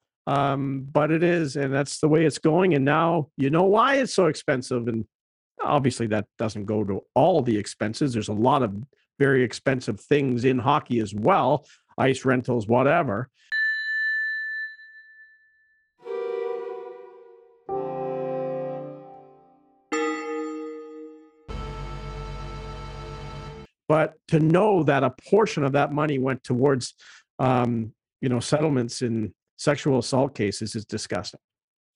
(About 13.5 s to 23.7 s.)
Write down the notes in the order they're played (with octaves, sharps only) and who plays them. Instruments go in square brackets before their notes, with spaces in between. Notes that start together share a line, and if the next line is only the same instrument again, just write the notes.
[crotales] A6
[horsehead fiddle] F#4 B4 [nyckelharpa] G4 A#4
[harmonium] D3 F3 C4 [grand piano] G4
[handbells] D#4 A#4 G#5 D#6 B6
[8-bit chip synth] G1 C#2 A4